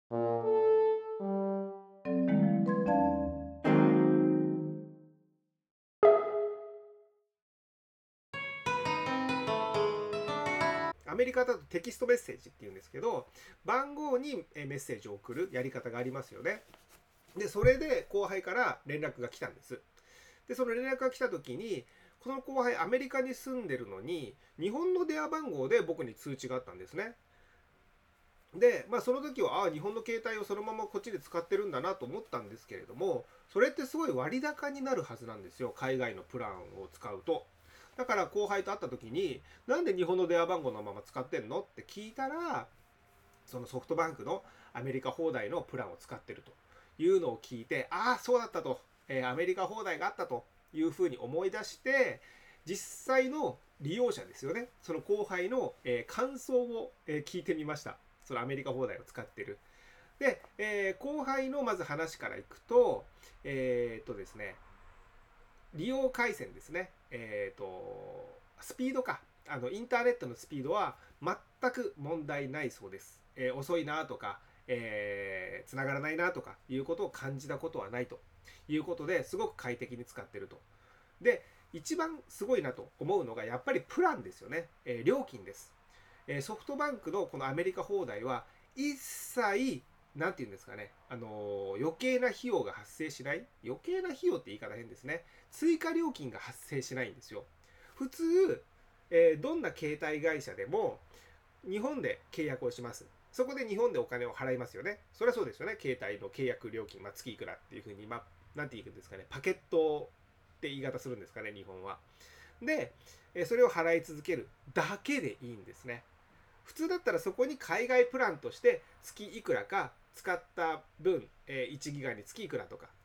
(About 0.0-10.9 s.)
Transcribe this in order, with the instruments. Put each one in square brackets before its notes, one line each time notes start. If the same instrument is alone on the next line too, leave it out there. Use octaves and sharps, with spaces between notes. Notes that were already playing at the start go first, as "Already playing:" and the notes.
[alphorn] A#2
A4
G3
[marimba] F#3 C4 A4 D5
D#3 G3 G#3 A#3 E4
F3
B4 C6 G#6
D#2 C#4 D5 F5 A5 G#6
[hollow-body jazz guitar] D#3 F#3 G#3 A#3 C4 D#4
[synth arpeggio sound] G#4 E5
[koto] C#5
B4
D#4
C4
B4
A3
G#3
E5
D4
F#4
E4